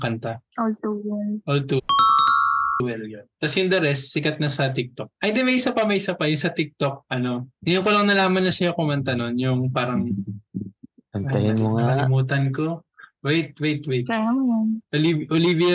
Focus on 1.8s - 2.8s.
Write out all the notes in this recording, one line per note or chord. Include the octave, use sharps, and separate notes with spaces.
C#6
E6
D6
E6
F6